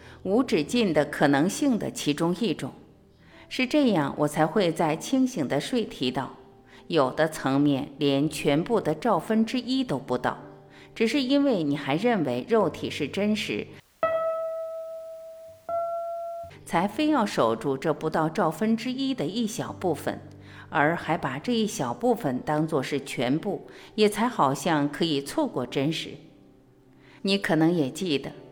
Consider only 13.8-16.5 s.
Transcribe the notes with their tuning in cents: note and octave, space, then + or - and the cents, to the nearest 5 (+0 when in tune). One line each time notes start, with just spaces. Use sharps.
E5 -25
E5 +45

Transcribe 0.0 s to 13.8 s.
无止境的可能性的其中一种。是这样，我才会在清醒的睡提到，有的层面连全部的兆分之一都不到。只是因为你还认为肉体是真实，